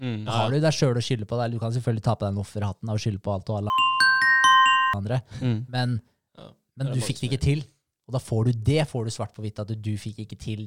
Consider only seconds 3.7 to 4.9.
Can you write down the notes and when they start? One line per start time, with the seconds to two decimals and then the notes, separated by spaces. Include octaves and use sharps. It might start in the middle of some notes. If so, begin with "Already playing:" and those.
Already playing: C6
3.78 F7
4.00 G6
4.22 A#6
4.44 C6
4.66 F7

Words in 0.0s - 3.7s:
Mm. Da har du deg sjøl å skylde på. Eller du kan selvfølgelig ta på deg den offerhatten og skylde på alt og alle